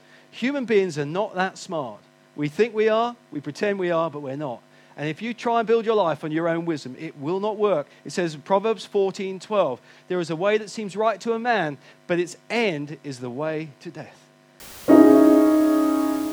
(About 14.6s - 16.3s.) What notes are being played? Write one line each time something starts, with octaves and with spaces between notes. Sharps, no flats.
C#4 D#4 E4 G#4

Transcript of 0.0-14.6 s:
Human beings are not that smart. We think we are, we pretend we are, but we're not. And if you try and build your life on your own wisdom, it will not work. It says in Proverbs 14 12, there is a way that seems right to a man, but its end is the way to death.